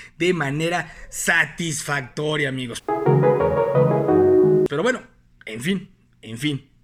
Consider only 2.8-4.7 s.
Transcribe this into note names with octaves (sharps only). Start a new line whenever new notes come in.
E4 G#4
C#3 E3 G#3 F#4 A#4
G#4 B4
E2 A#4 C#5
A#4 C#5
C#3 E3 G#3 B4 D#5
E4 G#4
F#2 D#4 F#4
D#3 G#3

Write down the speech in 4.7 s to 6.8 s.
Pero bueno, en fin, en fin,